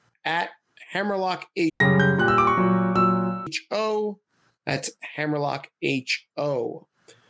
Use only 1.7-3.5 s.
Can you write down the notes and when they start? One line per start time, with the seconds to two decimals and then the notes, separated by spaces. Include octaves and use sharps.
1.80 F#2 C#3 G3 A#6
2.00 G6
2.18 A#2 G3 F#6
2.28 E6
2.38 D6
2.47 C#6
2.57 A#2 F#3
2.95 A#2 F#3 E6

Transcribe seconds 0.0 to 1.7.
at Hammerlock